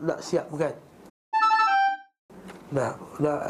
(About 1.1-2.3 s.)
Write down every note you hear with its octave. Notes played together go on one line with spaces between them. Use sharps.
A5
E6
A5
E6
G5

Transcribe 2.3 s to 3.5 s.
Nah, nah